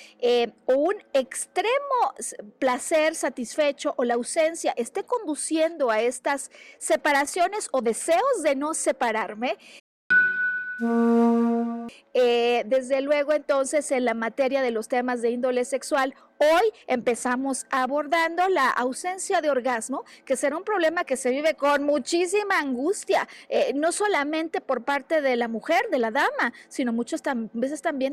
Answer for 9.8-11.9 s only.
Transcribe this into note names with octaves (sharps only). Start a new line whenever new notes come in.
F#6
A#3